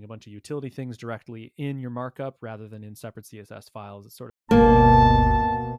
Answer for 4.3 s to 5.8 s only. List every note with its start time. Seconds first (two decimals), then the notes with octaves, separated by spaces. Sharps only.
4.51 G1 D2 B2 A#3 A5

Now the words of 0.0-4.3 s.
a bunch of utility things directly in your markup rather than in separate css files. It's sort